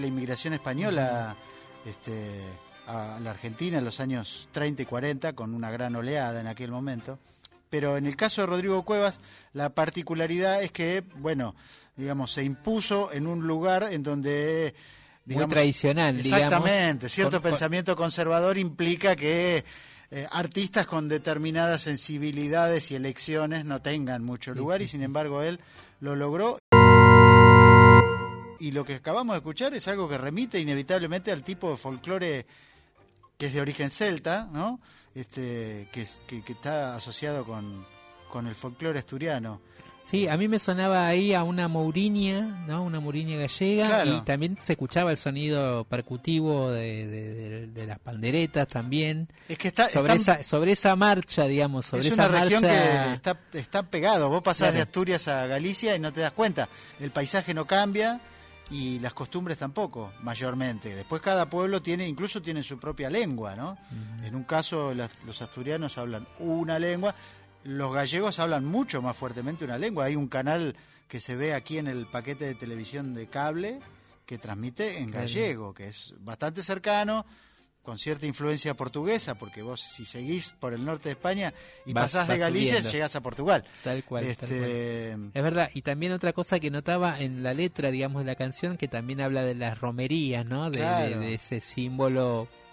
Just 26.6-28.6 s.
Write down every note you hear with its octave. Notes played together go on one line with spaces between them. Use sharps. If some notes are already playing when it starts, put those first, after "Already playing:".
F#2 A#2 A#4 B5 C6 F6